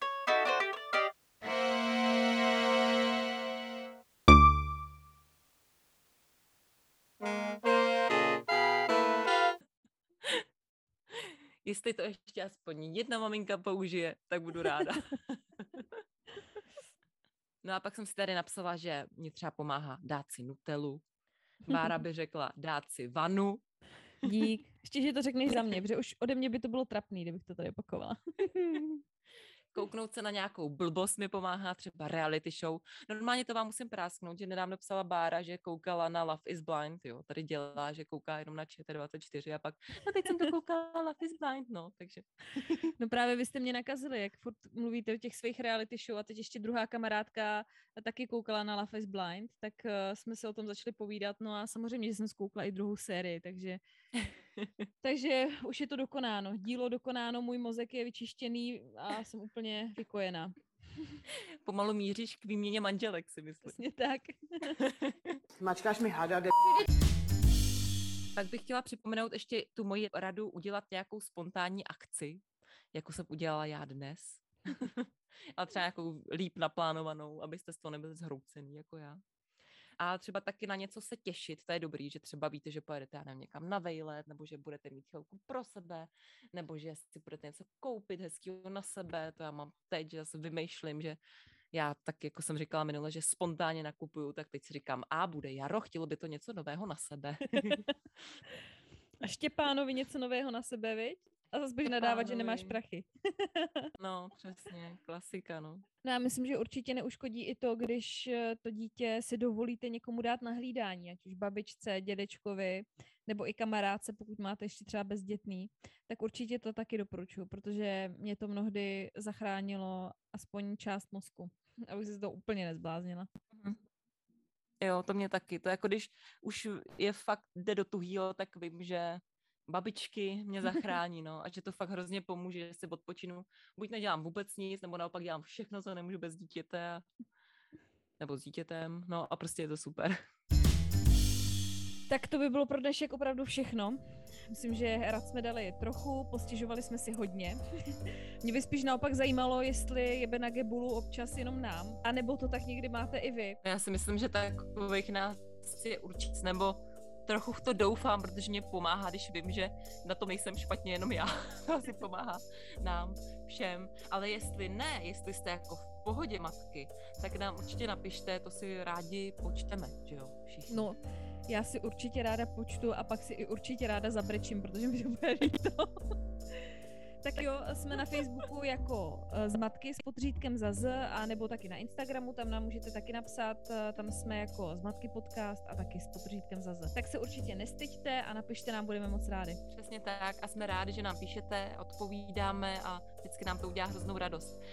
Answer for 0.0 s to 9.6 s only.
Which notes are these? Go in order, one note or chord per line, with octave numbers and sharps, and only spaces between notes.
C#5
D#4 E4 F#4 A4
D4 F#4 C5
G4
C#5 D5
G4 D5 D#5 F5
A#3 C5 E5 F#5
D2 D6
G#3 A#3
A#3 C5
A#2 C#3 G#4 A4 D#5 A5
B2 G#4 F5 G5 B5
A3 A#3 E4 B4
F4 G4 A4 B4 F5